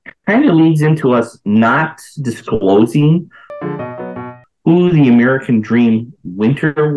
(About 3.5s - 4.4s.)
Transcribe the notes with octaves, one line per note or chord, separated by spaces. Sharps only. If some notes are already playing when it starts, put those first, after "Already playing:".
Already playing: D5
D3 F3 G#3
B2 D#5
F#3 B3
B2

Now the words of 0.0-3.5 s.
kind of leads into us not disclosing